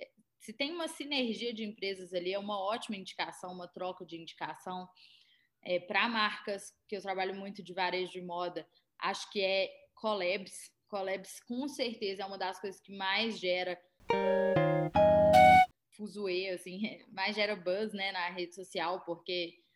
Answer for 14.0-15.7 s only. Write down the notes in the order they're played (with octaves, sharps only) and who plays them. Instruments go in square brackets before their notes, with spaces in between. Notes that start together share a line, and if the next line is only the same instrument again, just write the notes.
[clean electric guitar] G3 A#4
[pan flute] C#5
[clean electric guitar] D#3 F4 C5
[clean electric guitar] E2 G2 G#5 [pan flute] D#5
[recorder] F#5